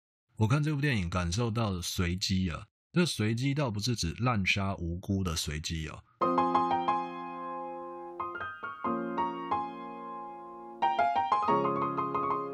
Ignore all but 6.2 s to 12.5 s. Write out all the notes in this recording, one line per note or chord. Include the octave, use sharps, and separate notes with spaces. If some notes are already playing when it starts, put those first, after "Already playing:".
F3 C4 C6 D#6
G#5 C6
G#5 C6
G5 A#5
G#5 C6
C6 D#6
F6
D#6 G6
C#6 F6
F3 A#3 C#4 C6 D#6
A#5 C#6
G#5 C6
G5 A#5
F5 G#5
G5 A#5
G#5 C6
D#6
C#3 F3 G#3 C#4 A#5 C#6
C6 D#6
C#6
C6 D#6
C6 D#6
C6 D#6
C#6
C6 D#6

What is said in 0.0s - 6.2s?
我看这部电影感受到了随机啊，这随机倒不是指滥杀无辜的随机哦。